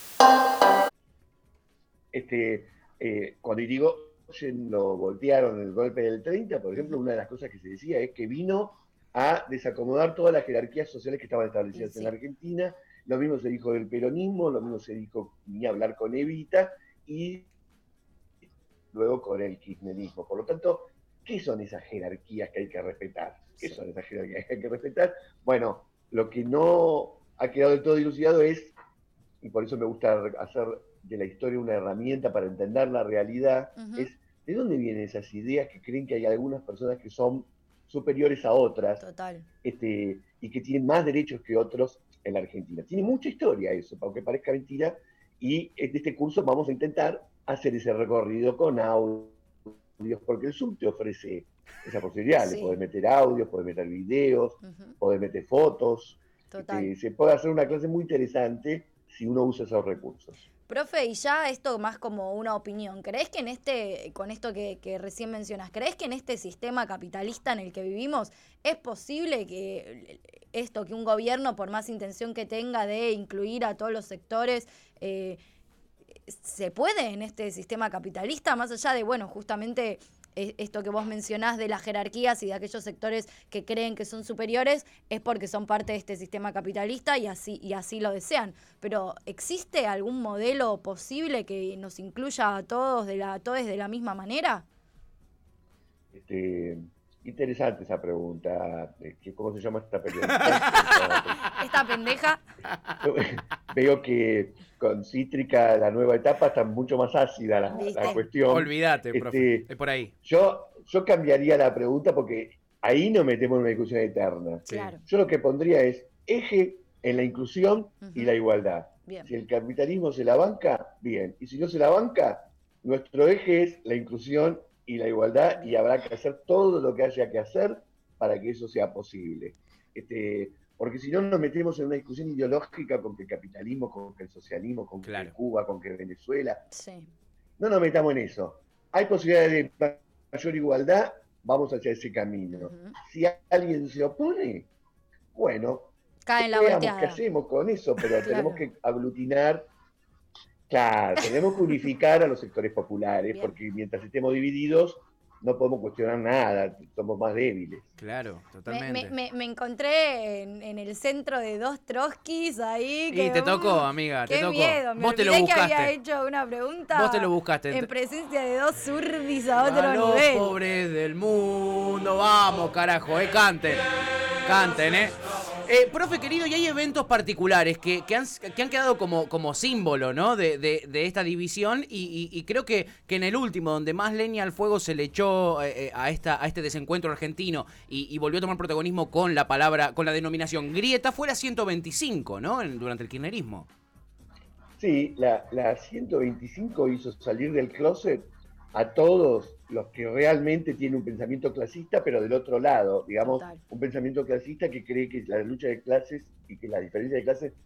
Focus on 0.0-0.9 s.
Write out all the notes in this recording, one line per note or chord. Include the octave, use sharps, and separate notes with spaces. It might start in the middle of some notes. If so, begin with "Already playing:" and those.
C4
G3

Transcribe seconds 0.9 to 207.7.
este, eh, cuando digo lo voltearon el golpe del 30, por ejemplo, una de las cosas que se decía es que vino a desacomodar todas las jerarquías sociales que estaban establecidas en la Argentina. Lo mismo se dijo del peronismo, lo mismo se dijo ni hablar con Evita y luego con el kirchnerismo. Por lo tanto, ¿qué son esas jerarquías que hay que respetar? ¿Qué son esas jerarquías que hay que respetar? Bueno, lo que no ha quedado del todo dilucidado es, y por eso me gusta hacer de la historia una herramienta para entender la realidad, es de dónde vienen esas ideas que creen que hay algunas personas que son superiores a otras Total. Este, y que tienen más derechos que otros en la Argentina. Tiene mucha historia eso, aunque parezca mentira, y en este curso vamos a intentar hacer ese recorrido con audios, porque el Zoom te ofrece esa posibilidad de poder meter audios, poder meter videos, poder meter fotos. Este, se puede hacer una clase muy interesante si uno usa esos recursos. Profe, y ya esto más como una opinión, ¿crees que en este, con esto que, recién mencionas, ¿crees que en este sistema capitalista en el que vivimos es posible que esto, que un gobierno, por más intención que tenga de incluir a todos los sectores, eh, se puede en este sistema capitalista, más allá de, bueno, justamente esto que vos mencionás de las jerarquías y de aquellos sectores que creen que son superiores es porque son parte de este sistema capitalista y así, y así lo desean. Pero ¿existe algún modelo posible que nos incluya a todos de la, a todos de la misma manera? Este, interesante esa pregunta. ¿Cómo se llama esta periodista? ¿Esta pendeja? Veo que con Cítrica la nueva etapa está mucho más ácida la, cuestión. Olvídate, este, es por ahí. Yo, yo cambiaría la pregunta porque ahí nos metemos en una discusión eterna. Yo lo que pondría es eje en la inclusión y la igualdad. Si el capitalismo se la banca, bien. Y si no se la banca, nuestro eje es la inclusión y la igualdad y habrá que hacer todo lo que haya que hacer para que eso sea posible. Este, porque si no nos metemos en una discusión ideológica con que el capitalismo, con que el socialismo, con que Cuba, con que Venezuela. No nos metamos en eso. Hay posibilidades de mayor igualdad, vamos hacia ese camino. Si alguien se opone, bueno, Cae la veamos qué hacemos con eso, pero tenemos que aglutinar Claro, tenemos que unificar a los sectores populares, porque mientras estemos divididos, no podemos cuestionar nada, somos más débiles. Claro, totalmente. Me, encontré en, el centro de dos Trotskis ahí. y te tocó, amiga, te tocó. miedo, me Vos te lo buscaste. que había hecho una pregunta. Vos te lo buscaste. En presencia de dos zurdis a otro a los pobres del mundo, vamos, carajo, eh, canten. Canten, eh. Eh, profe querido, y hay eventos particulares que, que, han, que han quedado como, como símbolo ¿no? de, de, esta división y, creo que, que en el último, donde más leña al fuego se le echó eh, eh, a, esta, a este desencuentro argentino y, volvió a tomar protagonismo con la palabra, con la denominación grieta, fue la 125, ¿no? durante el kirchnerismo. Sí, la, la 125 hizo salir del closet a todos los que realmente tienen un pensamiento clasista, pero del otro lado, digamos, un pensamiento clasista que cree que la lucha de clases y que la diferencia de clases